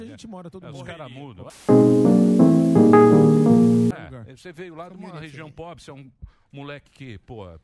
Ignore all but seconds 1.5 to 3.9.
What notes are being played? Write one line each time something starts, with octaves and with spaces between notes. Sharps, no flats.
B2 G#3 C4 D#4 G#4
F#3 A#3 D4
E3 A3 C4 E4
A#2 G3 A#3 D#4 G#4
G#4
D#3 G3 A#3 D4
A#2 F3 A#3